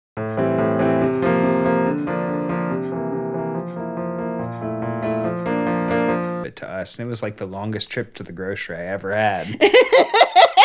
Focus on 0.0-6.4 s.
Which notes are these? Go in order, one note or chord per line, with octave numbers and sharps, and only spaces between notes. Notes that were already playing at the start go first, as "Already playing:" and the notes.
A2
E3 G3 C4 E4
A2
E3 G3 C4 E4
C3
F3 A#3
C3
F3 A#3
D3
F3 A#3 D4
D3
F3 A#3 D4
C3
E3 A#3
C3
E3 A#3
F3
A#3 E4
F3
A#3 E4
A#2
A3 E4
A#2
A3 E4
F3
A#3 D4
F3
A#3 D4
F3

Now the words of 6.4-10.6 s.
it to us. And it was like the longest trip to the grocery I ever had.